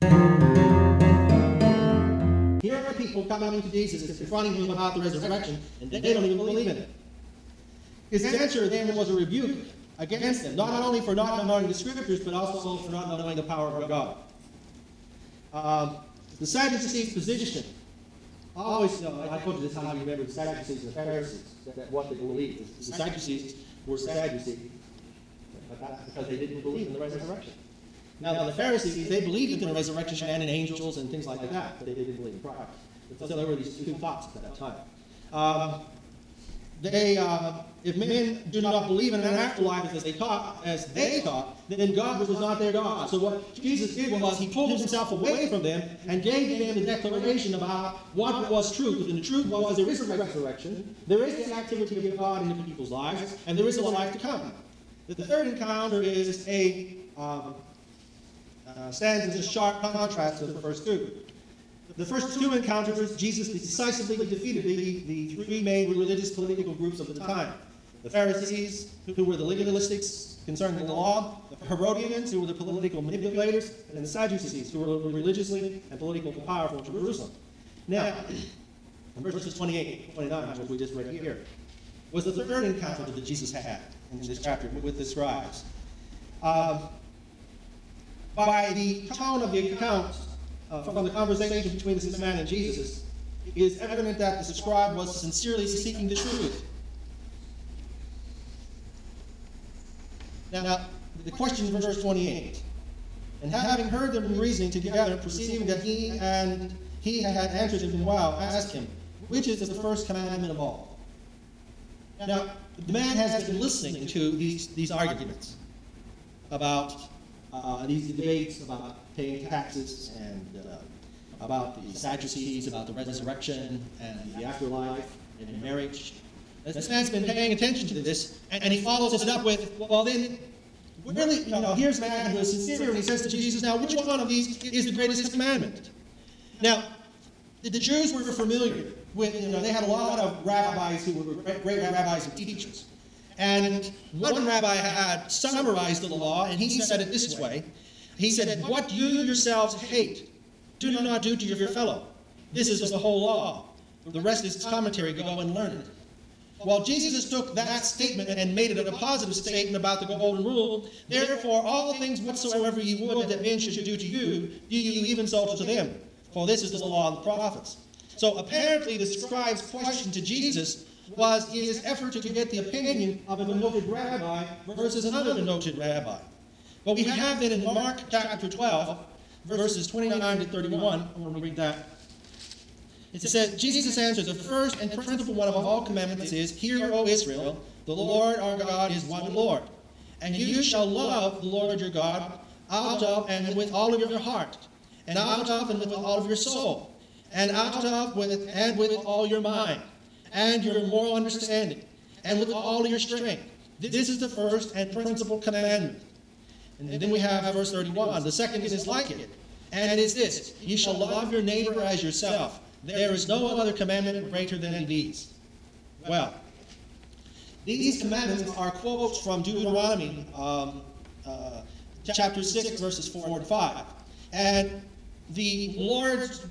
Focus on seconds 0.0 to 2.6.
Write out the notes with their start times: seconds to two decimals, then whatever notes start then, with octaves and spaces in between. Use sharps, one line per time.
0.02 F#3
0.10 D#3 F3
0.40 C3
0.55 F#3
0.69 F2
1.00 F2 F#3
1.29 D#3 A3
1.60 C3 A3
1.90 F2
2.20 F2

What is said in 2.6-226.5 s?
Here are people coming to Jesus confronting him about the resurrection, and they don't even believe in it. His answer then was a rebuke against them, not only for not knowing the scriptures, but also for not knowing the power of God. Um, the Sadducees' position. Always, you know, I told you this how you remember the Sadducees and the Pharisees, that, that what they believed. The Sadducees were Sadducees because they didn't believe in the resurrection. Now, the Pharisees, they believed in the resurrection and in angels and things like that, but they didn't believe in Christ. So there were these two thoughts at that time. Um, they, uh, if men do not believe in an afterlife as they taught, as they taught, then God was not their God. So what Jesus did was he pulled himself away from them and gave them the declaration about what was truth. And the truth was there is a resurrection, there is the activity of God in people's lives, and there is a life to come. The third encounter is a um, uh, stands in a sharp contrast to the first two. The first two encounters, Jesus decisively defeated the, the three main religious political groups of the time. The Pharisees, who were the legalistics concerning the law, the Herodians, who were the political manipulators, and the Sadducees, who were religiously and politically powerful in Jerusalem. Now, verses 28 29, which we just read here, was the third encounter that Jesus had in this chapter with the scribes. Um, by the tone of the account uh, from the conversation between this man and Jesus, it is evident that the scribe was sincerely seeking the truth. Now, the question in verse 28. And having heard them reasoning together, perceiving that he and he had answered him well, asked him, Which is the first commandment of all? Now, the man has been listening to these, these arguments about uh, these debates about paying taxes and uh, about the Sadducees, about the resurrection and the afterlife and marriage. This man's been paying attention to this, and, and he follows it up with, well, then, really, you know, here's a man who is sincere, and he says to Jesus, now, which one of these is the greatest commandment? Now, the, the Jews were familiar with, you know, they had a lot of rabbis who were great, great rabbis and teachers. And one rabbi had summarized the law, and he said it this way He said, What you yourselves hate, do not do to your fellow. This is the whole law. the rest is commentary. Go and learn it. Well, Jesus took that statement and made it a positive statement about the golden rule. Therefore, all things whatsoever ye would that men should do to you, do you even so to them. For this is the law of the prophets. So apparently, the scribe's question to Jesus was in his effort to get the opinion of a noted rabbi versus another noted rabbi. But we have it in Mark chapter 12, verses 29 to 31. I want to read that. It says, Jesus answered, The first and principal one of all commandments is, Hear, O Israel, the Lord our God is one Lord. And you shall love the Lord your God out of and with all of your heart, and out of and with all of your soul, and out of with and with all your mind, and your moral understanding, and with all your strength. This is the first and principal commandment. And then we have verse 31. The second is like it, and it is this You shall love your neighbor as yourself. There is no other commandment greater than these. Well, these commandments are quotes from Deuteronomy um, uh, chapter 6, verses 4 and 5. And the Lord